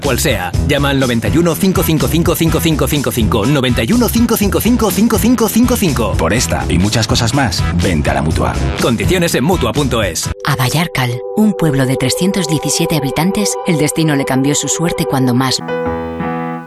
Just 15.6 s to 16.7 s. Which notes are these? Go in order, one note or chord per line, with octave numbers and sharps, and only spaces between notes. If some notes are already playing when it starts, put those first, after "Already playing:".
Already playing: E3 B3
B4
E2
E3 B3